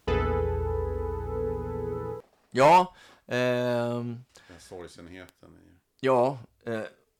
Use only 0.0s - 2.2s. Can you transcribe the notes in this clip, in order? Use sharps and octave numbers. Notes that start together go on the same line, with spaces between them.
A#1 E2 G#4 A4 B4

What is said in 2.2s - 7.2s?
Ja, ehm, den sorgsenheten. Ja, eh,